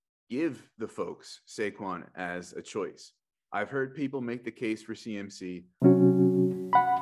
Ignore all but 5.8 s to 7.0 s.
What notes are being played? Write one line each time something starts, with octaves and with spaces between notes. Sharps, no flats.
C3 F#3 C#4 F#4
F#5 B5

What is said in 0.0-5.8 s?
give the folks Saquon as a choice. I've heard people make the case for CMC.